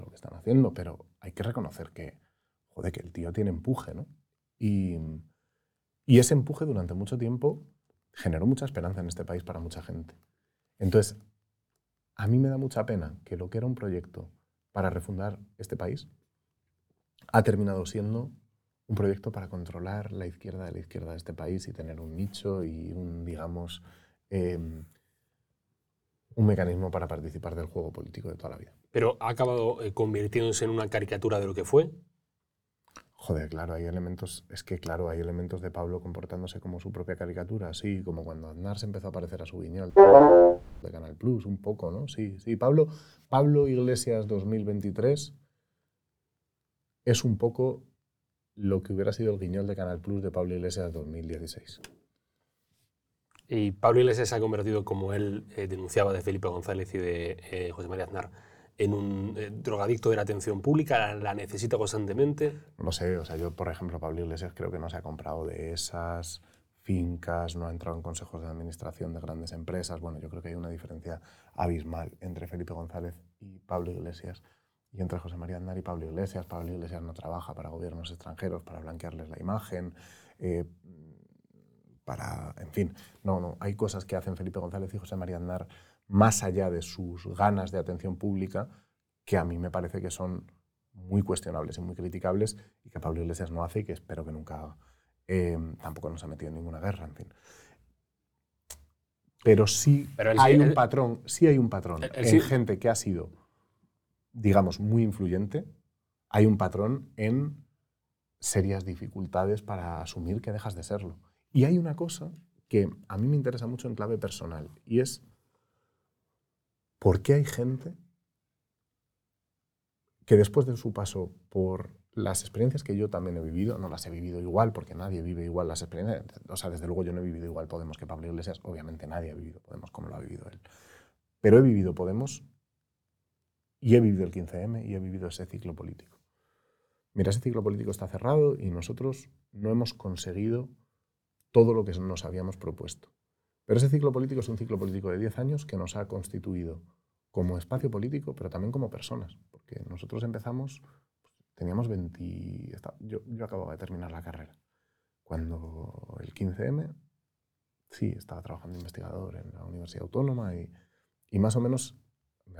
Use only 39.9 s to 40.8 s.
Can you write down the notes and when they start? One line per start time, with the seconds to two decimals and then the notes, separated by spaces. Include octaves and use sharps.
39.97 G3
40.05 G2
40.12 C#3
40.20 D3
40.28 F2